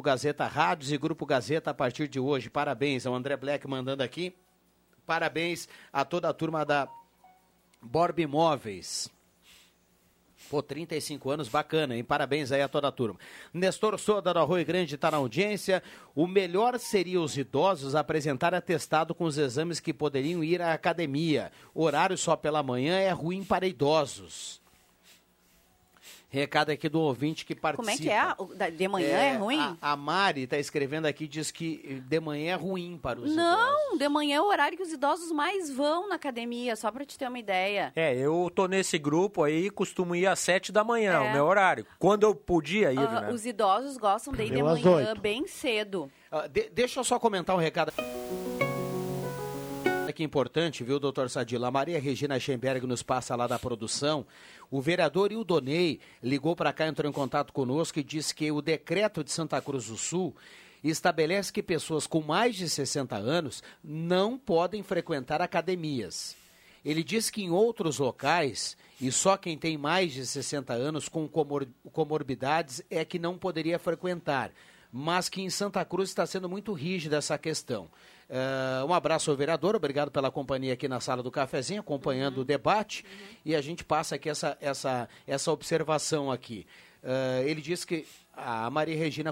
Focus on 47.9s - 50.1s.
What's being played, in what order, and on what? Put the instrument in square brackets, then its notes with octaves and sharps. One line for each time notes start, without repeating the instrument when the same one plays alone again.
[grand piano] B3 [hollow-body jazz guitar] D#5
[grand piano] F#4
F#3
B3
[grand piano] C#3 [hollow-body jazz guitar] C#5
[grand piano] F#3
F#3
C#3
B4
G#4
C#4
C#4
[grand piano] C#4 [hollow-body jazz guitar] F#4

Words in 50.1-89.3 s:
aqui importante, viu, doutor Sadila? A Maria Regina Schemberg nos passa lá da produção. O vereador Ildonei ligou para cá, entrou em contato conosco e disse que o decreto de Santa Cruz do Sul estabelece que pessoas com mais de 60 anos não podem frequentar academias. Ele diz que em outros locais, e só quem tem mais de 60 anos com comor- comorbidades é que não poderia frequentar, mas que em Santa Cruz está sendo muito rígida essa questão. Eh, um abraço ao vereador, obrigado pela companhia aqui na sala do cafezinho, acompanhando o debate, e a gente passa aqui essa, essa, essa observação aqui. Eh, ele disse que a Maria Regina